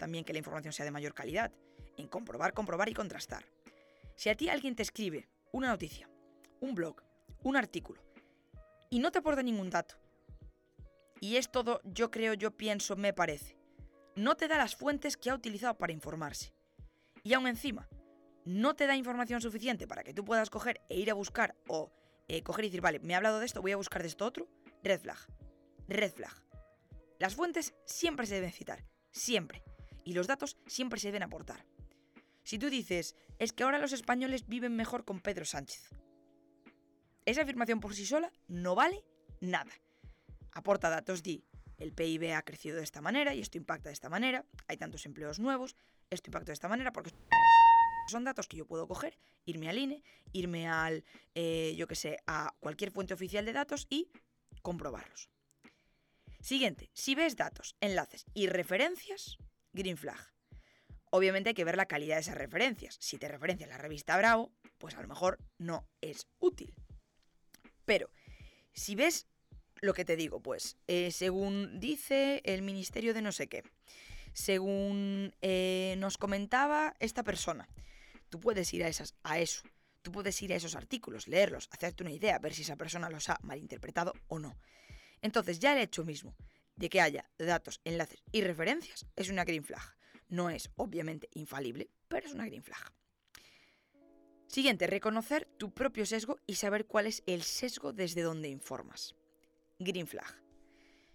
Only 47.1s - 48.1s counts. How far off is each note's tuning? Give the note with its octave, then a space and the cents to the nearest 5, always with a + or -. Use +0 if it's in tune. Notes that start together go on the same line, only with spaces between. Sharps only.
A#5 -25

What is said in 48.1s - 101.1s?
son datos que yo puedo coger, irme al INE, irme al, eh, yo que sé, a cualquier fuente oficial de datos y comprobarlos. Siguiente, si ves datos, enlaces y referencias, green flag. Obviamente hay que ver la calidad de esas referencias. Si te referencia la revista Bravo, pues a lo mejor no es útil. Pero si ves lo que te digo, pues, eh, según dice el ministerio de no sé qué, según eh, nos comentaba esta persona, tú puedes ir a, esas, a eso, tú puedes ir a esos artículos, leerlos, hacerte una idea, ver si esa persona los ha malinterpretado o no. Entonces, ya el hecho mismo de que haya datos, enlaces y referencias es una green flag. No es, obviamente, infalible, pero es una green flag. Siguiente, reconocer tu propio sesgo y saber cuál es el sesgo desde donde informas. Green flag.